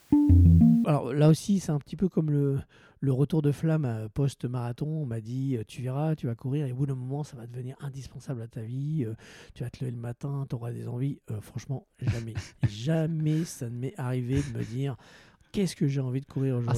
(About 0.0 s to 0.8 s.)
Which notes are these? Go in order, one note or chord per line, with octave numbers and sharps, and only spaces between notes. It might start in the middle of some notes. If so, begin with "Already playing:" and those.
D4
F2
E3
A#3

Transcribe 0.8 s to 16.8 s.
Alors là aussi, c'est un petit peu comme le, le retour de flamme post-marathon. On m'a dit tu verras, tu vas courir et au bout d'un moment, ça va devenir indispensable à ta vie. euh, tu vas te lever le matin, tu auras des envies. Franchement, jamais, jamais ça ne m'est arrivé de me dire qu'est-ce que j'ai envie de courir aujourd'hui.